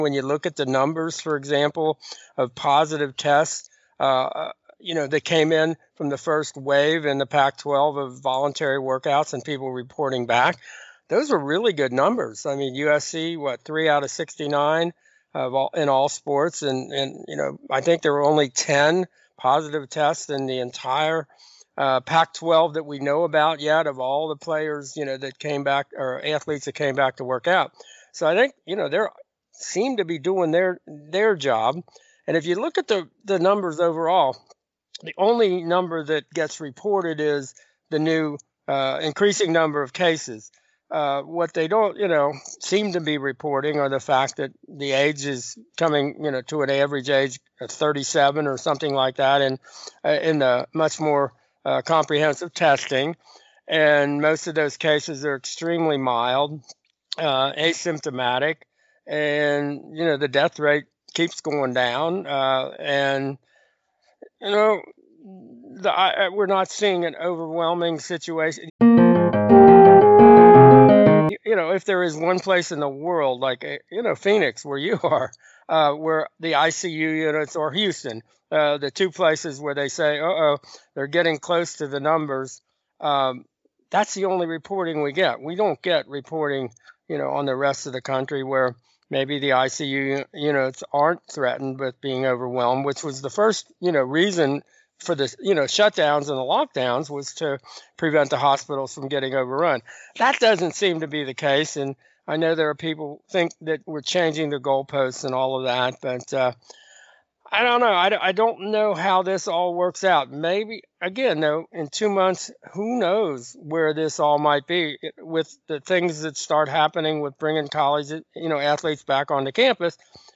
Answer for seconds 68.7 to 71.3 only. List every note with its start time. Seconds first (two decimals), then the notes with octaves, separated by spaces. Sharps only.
68.81 A#3
68.97 F3
69.15 G#2
69.33 G#2
69.49 A#3 G4
69.67 F3
69.85 G#2
70.01 G#2 G#4
70.19 A#3
70.37 F3
70.54 C3
70.71 C4
70.89 G#3
71.06 D#3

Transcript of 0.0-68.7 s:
When you look at the numbers, for example, of positive tests, uh, you know, that came in from the first wave in the Pac 12 of voluntary workouts and people reporting back. Those were really good numbers. I mean, USC, what, three out of 69 of all, in all sports. And, and, you know, I think there were only 10 positive tests in the entire uh, Pac 12 that we know about yet of all the players, you know, that came back or athletes that came back to work out. So I think, you know, they seem to be doing their, their job. And if you look at the, the numbers overall, the only number that gets reported is the new uh, increasing number of cases. Uh, what they don't, you know, seem to be reporting are the fact that the age is coming, you know, to an average age of 37 or something like that, and uh, in the much more uh, comprehensive testing, and most of those cases are extremely mild, uh, asymptomatic, and you know the death rate keeps going down, uh, and you know, the, I, we're not seeing an overwhelming situation.